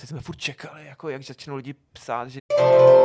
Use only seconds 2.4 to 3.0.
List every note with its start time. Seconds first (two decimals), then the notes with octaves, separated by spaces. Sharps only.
2.50 D5
2.57 C3 F3 A3 C5
2.72 C5
2.79 B4
2.87 C5